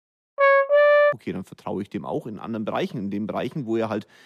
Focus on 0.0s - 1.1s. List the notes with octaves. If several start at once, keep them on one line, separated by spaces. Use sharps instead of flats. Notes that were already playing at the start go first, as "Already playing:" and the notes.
C#5
D5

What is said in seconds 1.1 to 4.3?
okay. Dann vertraue ich dem auch in anderen Bereichen, in den Bereichen, wo er halt